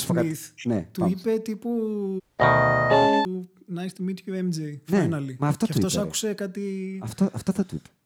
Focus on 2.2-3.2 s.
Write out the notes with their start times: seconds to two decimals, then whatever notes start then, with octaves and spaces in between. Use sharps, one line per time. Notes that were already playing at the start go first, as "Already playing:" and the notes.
2.40 D2 B2 D#3 D#5
2.91 G#3 C#4 A5